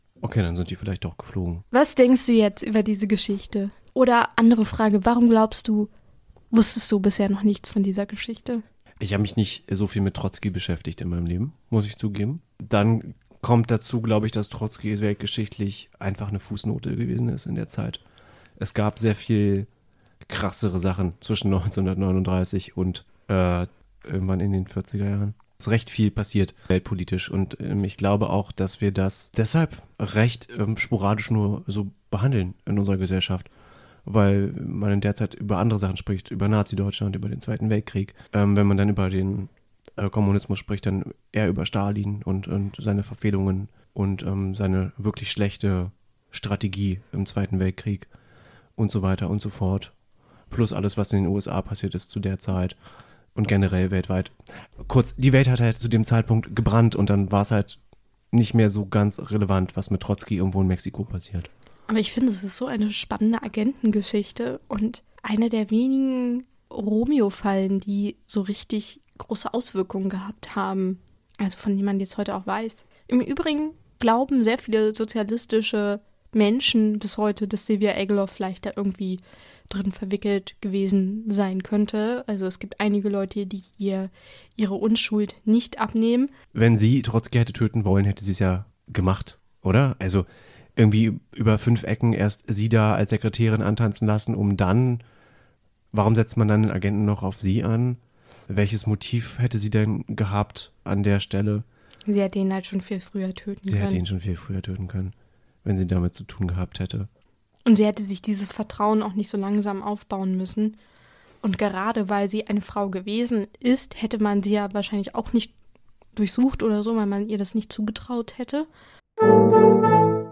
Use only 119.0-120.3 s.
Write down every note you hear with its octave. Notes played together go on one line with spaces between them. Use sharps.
A2 G3 A#3 A4
A#2 G3 A#3 A4
A2 E3 A3 A4